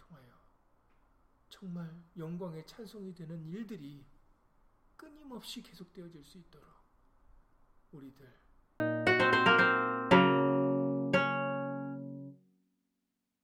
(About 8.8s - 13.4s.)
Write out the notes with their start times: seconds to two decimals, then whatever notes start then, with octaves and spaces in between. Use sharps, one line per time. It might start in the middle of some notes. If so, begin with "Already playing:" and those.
Already playing: A#2 D#4 D#5
9.07 F#4 F#5
9.19 C4 C5
9.33 C4 C5
9.46 A#3 A#4
9.58 C4 C5
10.11 C#3 F#3 A#3
11.13 C#4 C#5